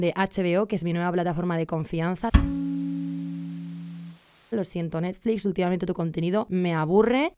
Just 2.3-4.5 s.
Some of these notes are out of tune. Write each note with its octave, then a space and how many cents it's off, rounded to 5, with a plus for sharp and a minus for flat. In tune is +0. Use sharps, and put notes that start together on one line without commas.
F3 -40 C#4 +5